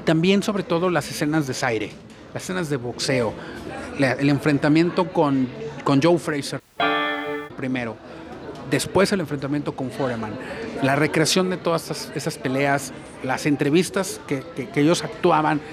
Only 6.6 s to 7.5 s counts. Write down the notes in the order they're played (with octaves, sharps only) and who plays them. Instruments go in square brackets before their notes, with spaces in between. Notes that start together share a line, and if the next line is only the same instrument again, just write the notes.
[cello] D4 [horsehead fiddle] A4 [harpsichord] C#5 G5 G#5 [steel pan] F5 D6